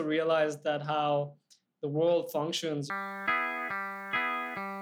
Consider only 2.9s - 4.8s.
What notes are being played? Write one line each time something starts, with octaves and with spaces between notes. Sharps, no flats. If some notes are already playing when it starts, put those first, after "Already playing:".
Already playing: G3
B3 E4 G#4
G3
B3 E4 G#4
G3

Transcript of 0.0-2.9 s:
realized that how the world functions